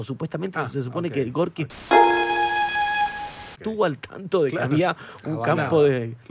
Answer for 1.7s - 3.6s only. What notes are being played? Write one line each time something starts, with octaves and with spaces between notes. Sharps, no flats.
F4 G#4 A#4 G#5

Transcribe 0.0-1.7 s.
Supuestamente Ah, se supone que Gorky ok.